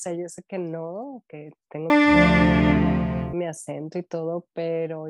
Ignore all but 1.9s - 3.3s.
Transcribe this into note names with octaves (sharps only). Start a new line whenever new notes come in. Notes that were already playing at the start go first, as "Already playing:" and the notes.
Already playing: D4
D2 C3 F3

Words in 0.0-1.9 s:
sea, yo sé que no, que tengo